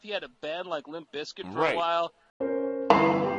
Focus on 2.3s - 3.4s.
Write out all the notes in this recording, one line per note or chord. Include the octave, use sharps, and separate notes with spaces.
C#4 A#4 C5
G1 E3 C7
G4 G5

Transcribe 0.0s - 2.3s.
He had a band like Limp Bizkit for Right. a while,